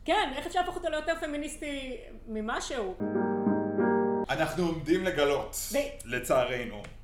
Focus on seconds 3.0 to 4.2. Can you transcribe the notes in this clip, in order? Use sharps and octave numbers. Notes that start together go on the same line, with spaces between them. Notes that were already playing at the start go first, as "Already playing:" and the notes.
Already playing: G#2 G3 A#3
G3 A#3
G#2
G3 A#3